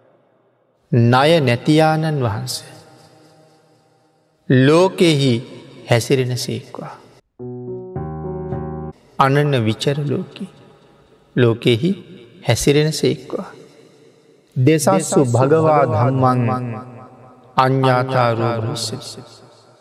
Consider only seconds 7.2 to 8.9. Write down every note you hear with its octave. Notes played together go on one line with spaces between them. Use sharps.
B2
F#3
D#2
F#3
D#2